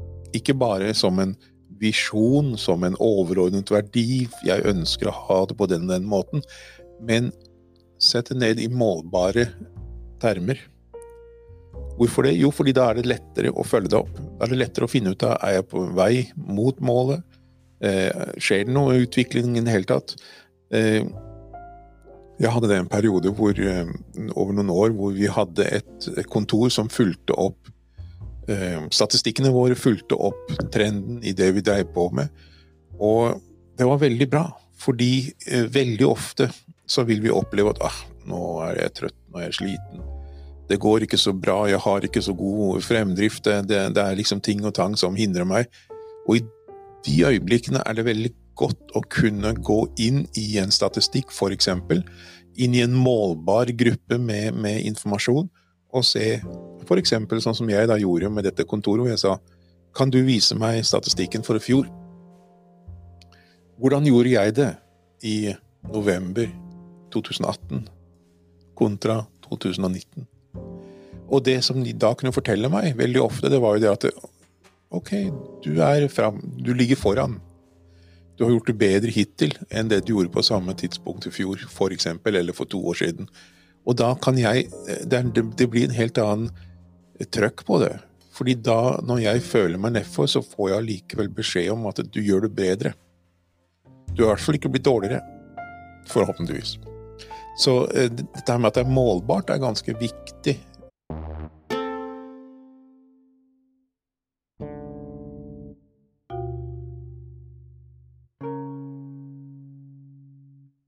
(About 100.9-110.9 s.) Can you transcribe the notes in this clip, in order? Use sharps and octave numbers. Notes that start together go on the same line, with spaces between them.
D#2
C4 A4
G#1 C#2 D3
D2 B2 F4 F#4 F5 G5
C#3 A#4